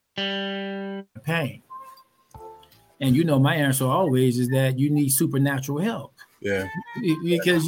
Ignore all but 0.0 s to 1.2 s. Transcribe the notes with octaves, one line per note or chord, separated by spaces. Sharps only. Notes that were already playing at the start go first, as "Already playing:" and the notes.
G3